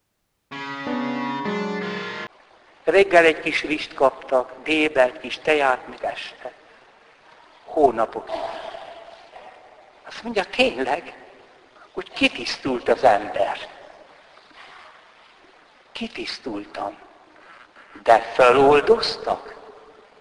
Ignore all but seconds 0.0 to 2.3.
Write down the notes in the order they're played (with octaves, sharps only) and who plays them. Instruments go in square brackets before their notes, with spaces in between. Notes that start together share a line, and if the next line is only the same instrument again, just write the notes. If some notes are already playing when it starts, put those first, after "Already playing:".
[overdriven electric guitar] C#3
[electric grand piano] B3 D4
[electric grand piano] F#3 G#3 [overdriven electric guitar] D4
[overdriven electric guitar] D#3 F4